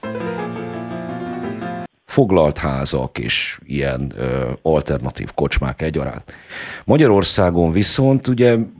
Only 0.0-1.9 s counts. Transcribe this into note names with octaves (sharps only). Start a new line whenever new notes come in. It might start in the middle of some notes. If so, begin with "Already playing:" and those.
A2 C5
B4
F3
A#4
A#2 G#4
F3 A4
A#2 E4
F3 E4
B2 F4
F4
B2
F#4
A2 G4
F3 F4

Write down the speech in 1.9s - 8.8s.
foglalt házak és ilyen ö, alternatív kocsmák egyaránt. Magyarországon viszont ugye